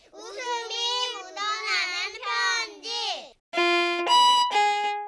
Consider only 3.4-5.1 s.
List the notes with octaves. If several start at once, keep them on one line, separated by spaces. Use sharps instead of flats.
F4
B5
G#4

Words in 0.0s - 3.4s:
웃음이 묻어나는 편지.